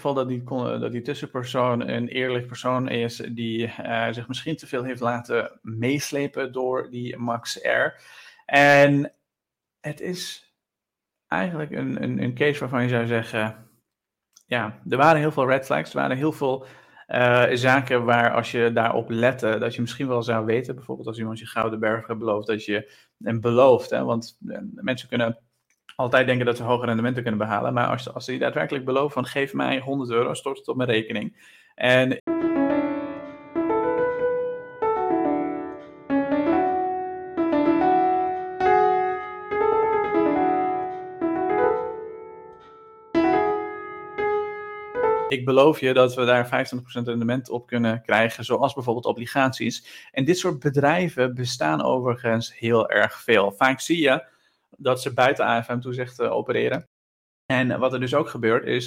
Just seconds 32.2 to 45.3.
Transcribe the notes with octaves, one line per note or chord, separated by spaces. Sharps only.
E4
E4
C#4
D4
E4
A4
B4
B4
B4
A4
F#4
E4
D4
C#4
D4
E4
F#4
E4
D4
E4
F#4
F#4
G#4
G#4
A4
A4
A4
G#4
G#4
E4
D4
F#4
E4
F#4
G#4
B4
A4
E4
F#4
G#4
G#4
B4
A4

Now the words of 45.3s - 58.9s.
ik beloof je dat we daar 25% rendement op kunnen krijgen, zoals bijvoorbeeld obligaties. En dit soort bedrijven bestaan overigens heel erg veel. Vaak zie je dat ze buiten AFM-toezicht opereren. En wat er dus ook gebeurt is,